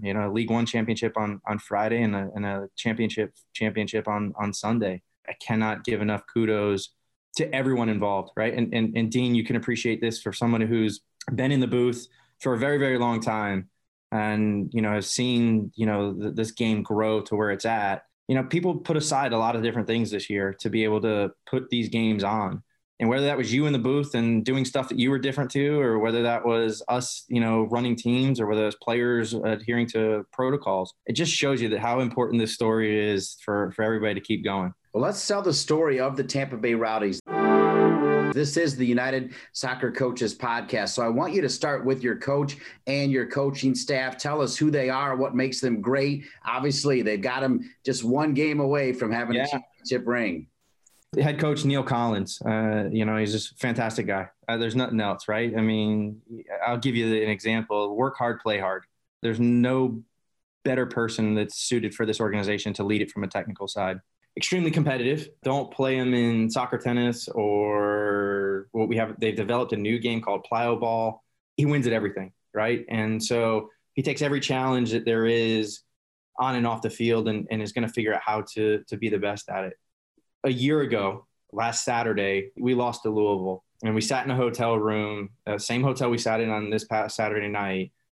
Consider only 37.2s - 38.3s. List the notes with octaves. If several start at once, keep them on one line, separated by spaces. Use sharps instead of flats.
E3 A3 D4 G4
D3 G4